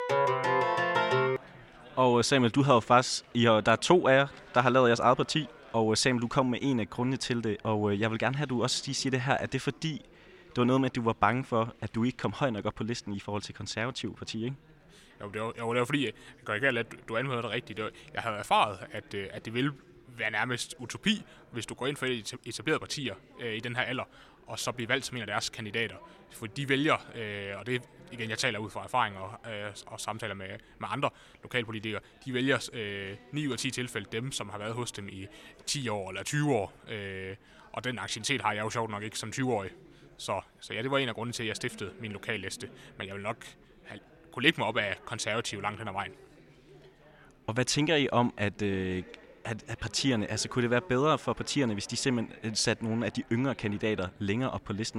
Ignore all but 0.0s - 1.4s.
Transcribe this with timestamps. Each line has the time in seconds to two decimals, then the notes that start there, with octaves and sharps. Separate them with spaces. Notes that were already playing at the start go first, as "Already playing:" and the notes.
Already playing: B4
0.09 C#3
0.27 C3
0.44 F3
0.61 A3
0.77 F3
0.95 A3 A#4
1.11 C3